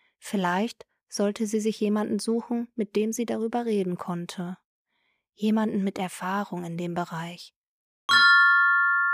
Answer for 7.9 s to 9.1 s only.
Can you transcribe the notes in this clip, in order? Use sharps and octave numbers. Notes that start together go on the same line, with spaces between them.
C#6 F6 A6